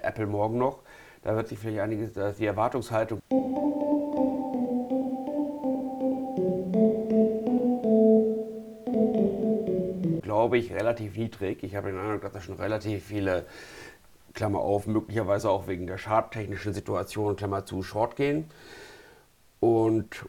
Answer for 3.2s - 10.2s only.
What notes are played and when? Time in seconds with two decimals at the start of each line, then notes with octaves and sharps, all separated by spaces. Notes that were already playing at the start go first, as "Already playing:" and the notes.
3.31 C4
3.56 D4
3.81 D4
4.13 D4
4.17 C4
4.54 B3
4.90 C4
5.27 D4
5.64 C4
6.01 C4
6.37 F#3
6.74 A3
7.10 A3
7.47 B3
7.84 A3
8.87 B3
8.94 A3
9.15 A3
9.18 G3
9.43 A3
9.67 F#3
10.04 E3